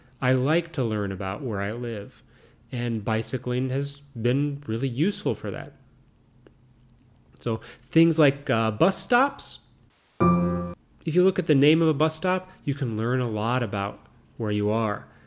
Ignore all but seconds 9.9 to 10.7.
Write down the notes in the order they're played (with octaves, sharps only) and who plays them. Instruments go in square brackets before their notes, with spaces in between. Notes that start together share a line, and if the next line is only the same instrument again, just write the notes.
[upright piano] F2 D6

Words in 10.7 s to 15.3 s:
if you look at the name of a bus stop, you can learn a lot about where you are.